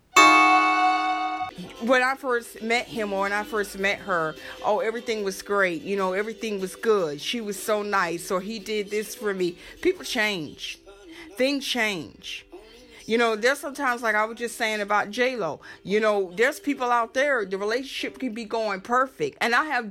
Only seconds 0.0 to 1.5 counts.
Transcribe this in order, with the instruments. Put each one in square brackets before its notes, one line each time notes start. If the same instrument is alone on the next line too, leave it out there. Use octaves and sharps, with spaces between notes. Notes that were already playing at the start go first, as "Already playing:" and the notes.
[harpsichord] D#4 F4 G#4 [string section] F#5 [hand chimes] C#6 [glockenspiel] D#6 C#7 E7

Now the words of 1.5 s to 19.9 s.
when I first met him or when I first met her, oh, everything was great. You know, everything was good. She was so nice, or he did this for me. People change, things change. You know, there's sometimes like I was just saying about J Lo. You know, there's people out there the relationship can be going perfect, and I have